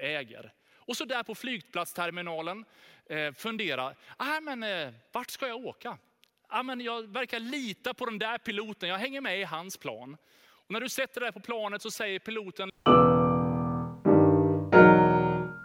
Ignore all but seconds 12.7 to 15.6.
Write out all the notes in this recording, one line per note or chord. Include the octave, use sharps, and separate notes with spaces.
E1 C#3 B3 D6 E6 F#7
G2 D#3 G3
E1 F#3 D#4 A#4 F6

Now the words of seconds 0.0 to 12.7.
äger. Och så där på flygplatsterminalen eh, fundera, ah, men, eh, vart ska jag åka? Ah, men jag verkar lita på den där piloten, jag hänger med i hans plan. Och när du sätter dig på planet så säger piloten